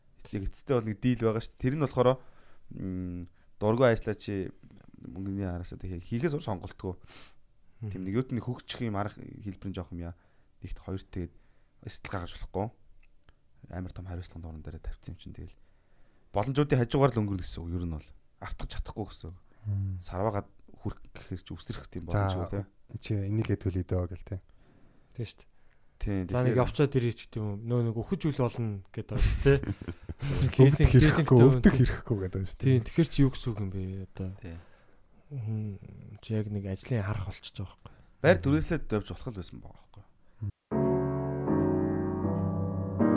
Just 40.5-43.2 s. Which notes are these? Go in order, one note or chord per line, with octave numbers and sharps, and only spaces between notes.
D2 C#3 F#3 A3
F#1 F#2 D#3 G#3
G2 E3 G3
A#2 G3 A#3 D#4